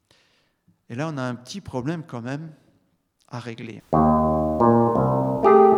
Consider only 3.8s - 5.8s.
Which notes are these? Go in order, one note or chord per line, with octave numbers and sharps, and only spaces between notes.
D#2
A#2
C2
A3 G4 G#4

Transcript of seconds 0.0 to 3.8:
Et là, on a un petit problème quand même à régler.